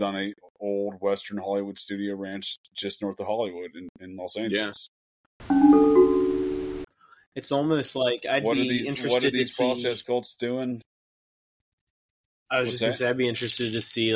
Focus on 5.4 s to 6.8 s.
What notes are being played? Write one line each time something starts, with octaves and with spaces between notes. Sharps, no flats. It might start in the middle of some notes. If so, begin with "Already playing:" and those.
C#4
D4
A4
A4
F#4